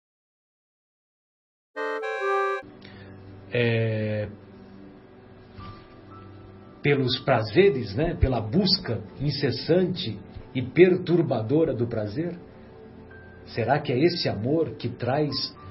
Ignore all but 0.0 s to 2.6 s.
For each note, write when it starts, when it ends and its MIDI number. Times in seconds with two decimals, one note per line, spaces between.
1.76 1.97 62
1.76 2.19 69
1.76 1.97 72
1.76 1.97 75
2.02 2.59 72
2.02 2.59 73
2.02 2.59 79
2.20 2.54 67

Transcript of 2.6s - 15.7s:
é, pelos prazeres, né? pela busca incessante e perturbadora do prazer? Será que é esse amor que traz